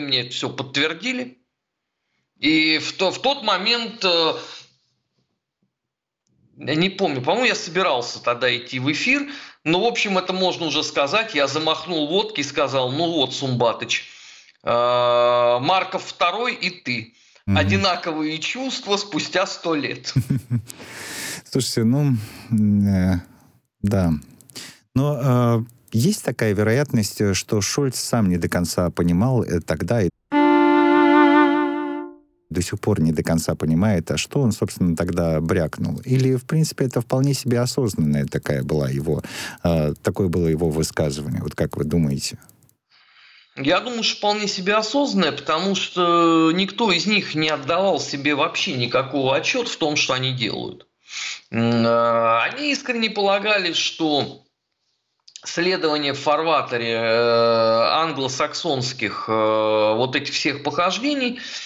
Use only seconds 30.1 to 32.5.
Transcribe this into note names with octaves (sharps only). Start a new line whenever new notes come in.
D4 F4